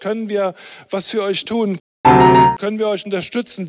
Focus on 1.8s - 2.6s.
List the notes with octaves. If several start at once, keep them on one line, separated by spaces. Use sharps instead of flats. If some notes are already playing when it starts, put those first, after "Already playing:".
D2 C3 F#3 A5
A#5
A#5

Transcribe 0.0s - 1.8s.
Können wir was für euch tun?